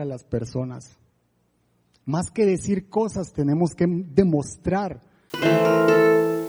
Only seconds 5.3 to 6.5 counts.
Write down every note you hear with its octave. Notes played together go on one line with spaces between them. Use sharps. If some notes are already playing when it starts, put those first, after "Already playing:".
B4
E3 A3 C5
A#4
A4